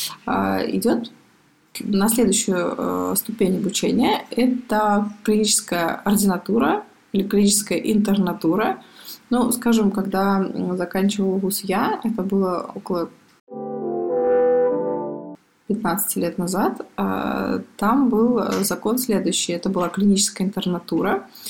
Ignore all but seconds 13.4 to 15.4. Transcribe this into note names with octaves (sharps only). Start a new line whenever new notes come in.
D3 A3 C4 G4 B4
F4 A4
E3 B3 G4 B4
D3 F3 A3 D4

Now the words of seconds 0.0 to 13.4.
идет на следующую э, ступень обучения это клиническая ординатура или клиническая интернатура. Ну, скажем, когда заканчивала вуз я, это было около